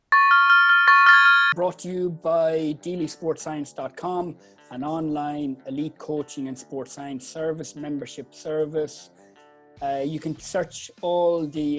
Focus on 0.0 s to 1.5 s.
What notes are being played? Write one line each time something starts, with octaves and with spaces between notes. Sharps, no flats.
C#6 A6
F6
F6
F6
C#6 A6
F6 A6
G#6
F6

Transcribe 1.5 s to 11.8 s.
brought to you by DeelySportsScience.com, an online elite coaching and sports science service, membership service. Uh, you can search all the